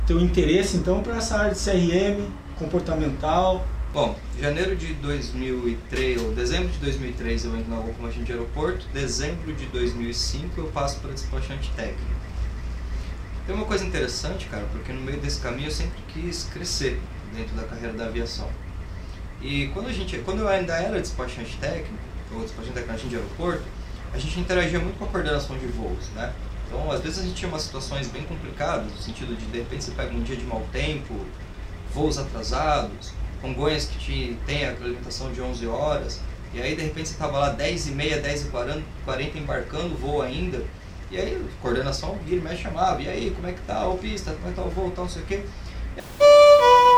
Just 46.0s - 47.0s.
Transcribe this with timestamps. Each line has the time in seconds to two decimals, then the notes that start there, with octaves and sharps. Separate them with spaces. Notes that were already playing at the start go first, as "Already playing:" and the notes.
46.20 D5
46.60 B4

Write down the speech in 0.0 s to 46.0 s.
teu interesse, então, para essa área de CRM, comportamental. Bom, janeiro de 2003, ou dezembro de 2003 eu entro na agente de aeroporto, dezembro de 2005 eu passo para despachante técnico. Tem uma coisa interessante, cara, porque no meio desse caminho eu sempre quis crescer dentro da carreira da aviação. E quando a gente, quando eu ainda era despachante técnico, ou despachante técnico de aeroporto, a gente interagia muito com a coordenação de voos, né? Então, às vezes a gente tinha umas situações bem complicadas, no sentido de, de repente, você pega um dia de mau tempo, voos atrasados, Congonhas que te, tem a alimentação de 11 horas, e aí, de repente, você estava lá 10 e meia, 10 e 40, 40 embarcando o voo ainda, e aí, coordenação vira e mexe chamava, e aí, como é que tá a pista, como é que tá o voo, tal, não sei o quê. E